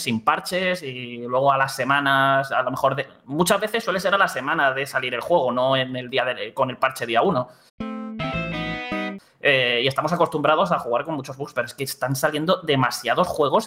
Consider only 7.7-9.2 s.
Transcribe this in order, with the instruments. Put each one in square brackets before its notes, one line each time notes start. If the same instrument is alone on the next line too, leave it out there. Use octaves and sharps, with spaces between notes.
[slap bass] A3 [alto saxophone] C4
[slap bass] D#3 C4 [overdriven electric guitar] A#3 G5 [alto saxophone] E5
[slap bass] A1 E3 F3 [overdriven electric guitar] C5
[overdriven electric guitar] B3 [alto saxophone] D#4
[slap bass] G3 [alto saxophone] D#4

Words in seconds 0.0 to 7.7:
sin parches y luego a las semanas, a lo mejor... De... Muchas veces suele ser a la semana de salir el juego, no en el día con el parche día 1.